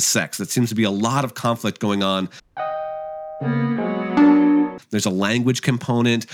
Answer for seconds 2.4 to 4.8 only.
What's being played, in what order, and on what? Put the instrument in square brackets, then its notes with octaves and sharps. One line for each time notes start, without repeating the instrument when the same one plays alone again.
[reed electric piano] D#5 F#5 G5
[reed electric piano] C#3 [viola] A#3 B3
[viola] F#3 B3 [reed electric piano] G#3
[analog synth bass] D4 [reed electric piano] A#4 A5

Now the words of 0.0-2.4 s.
sex? That seems to be a lot of conflict going on.